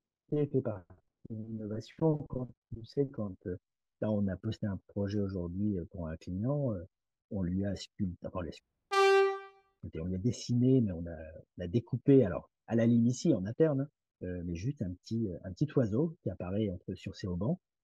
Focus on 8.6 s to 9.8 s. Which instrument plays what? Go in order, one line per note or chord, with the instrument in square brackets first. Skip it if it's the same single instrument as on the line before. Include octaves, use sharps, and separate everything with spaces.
[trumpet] G4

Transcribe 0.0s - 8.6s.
fait partie de l'innovation quand, tu sais, quand, euh, là, on a posté un projet aujourd'hui pour un client, on lui a sculpté, enfin,